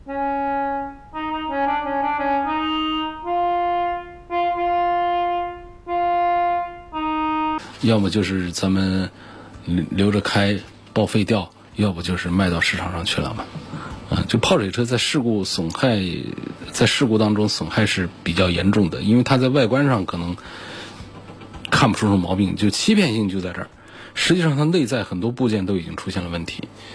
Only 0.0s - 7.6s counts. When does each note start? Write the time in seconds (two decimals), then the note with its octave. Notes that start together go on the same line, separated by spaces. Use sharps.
0.08 C#4
1.15 D#4
1.32 D#4
1.50 C#4
1.67 D4
1.85 C#4
2.02 D4
2.19 C#4
2.46 D#4
3.25 F4
4.31 F4
4.57 F4
5.88 F4
6.94 D#4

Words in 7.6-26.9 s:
要么就是咱们留着开报废掉，要不就是卖到市场上去了嘛。啊，这泡水车在事故损害，在事故当中损害是比较严重的，因为它在外观上可能看不出什么毛病，就欺骗性就在这儿。实际上，它内在很多部件都已经出现了问题，